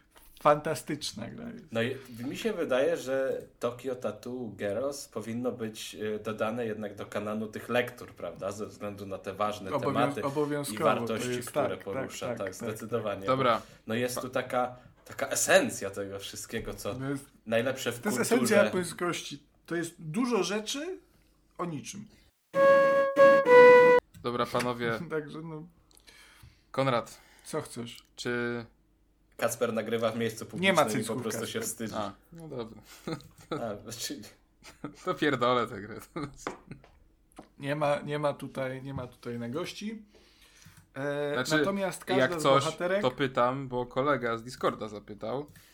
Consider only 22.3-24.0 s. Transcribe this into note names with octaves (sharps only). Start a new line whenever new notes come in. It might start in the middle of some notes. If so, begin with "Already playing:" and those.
C#5
C#5
B4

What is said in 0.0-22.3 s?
Fantastyczna gra jest. No i mi się wydaje, że Tokyo Tattoo Girls powinno być e, dodane jednak do kanonu tych lektur, prawda? Ze względu na te ważne Obowią tematy i wartości, jest, które tak, porusza. Tak, tak, tak, tak zdecydowanie. Dobra. No jest tu taka, taka esencja tego wszystkiego, co jest, najlepsze w to kulturze. To jest esencja japońskości. To jest dużo rzeczy o niczym.